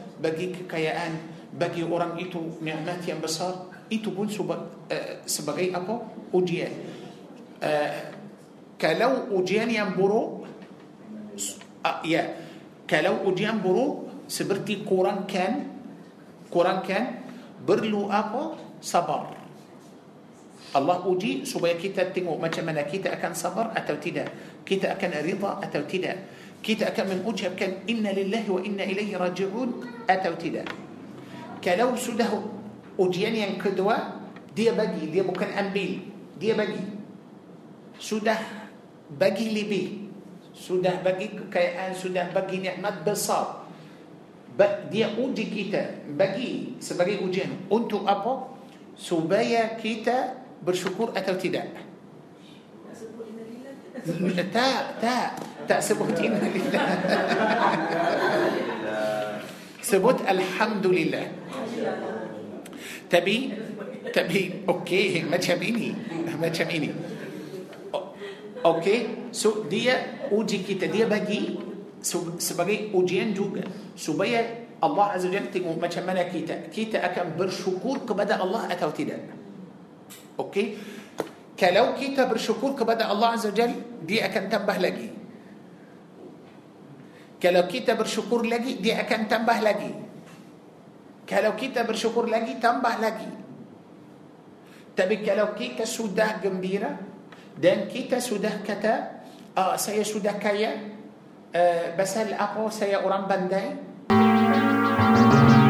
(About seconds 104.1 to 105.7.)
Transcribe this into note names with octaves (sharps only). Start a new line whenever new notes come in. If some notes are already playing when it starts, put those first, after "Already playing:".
Already playing: A2 G4
A#3
A#3
C#4
C#4
A#3
A2 G4
A#2 G4
C#3 G4
A2
A#2 C#4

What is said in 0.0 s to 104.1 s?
bagi kekayaan, bagi orang itu nikmat yang besar, itu pun sebagai apa? Ujian. Kalau ujian yang buruk, ya, kalau ujian buruk seperti kurang kan, kurang kan, perlu apa? Sabar. Allah uji supaya kita tengok macam mana kita akan sabar atau tidak. Kita akan rida atau tidak. Kita akan mengucapkan inna lillahi wa inna ilaihi raji'un atau tidak. Kalau sudah ujian yang kedua, dia bagi, dia bukan ambil, dia bagi. Sudah bagi lebih. Sudah bagi kekayaan, sudah bagi nikmat besar. Dia uji kita, bagi sebagai ujian. Untuk apa? Supaya kita bersyukur atau tidak. Tak, tak. Tak sebut inna lillah. sebut alhamdulillah. Tapi tapi okey macam ini. Macam ini. Okey, so dia uji kita, dia bagi sebagai ujian juga supaya Allah Azza Jalla tengok macam mana kita kita akan bersyukur kepada Allah atau tidak. Okey. Kalau kita bersyukur kepada Allah Azza Jalla, dia akan tambah lagi. Kalau kita bersyukur lagi, dia akan tambah lagi. Kalau kita bersyukur lagi, tambah lagi. Tapi kalau kita sudah gembira dan kita sudah kata, ah, saya sudah kaya, uh, pasal apa saya orang pandai,